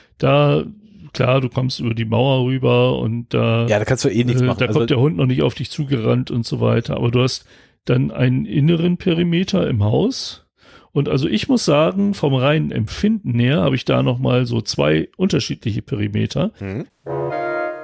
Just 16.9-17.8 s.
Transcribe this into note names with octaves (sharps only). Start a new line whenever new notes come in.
E2 A#2 C#3
D#4 F4 A#4 C#5 D#5 F5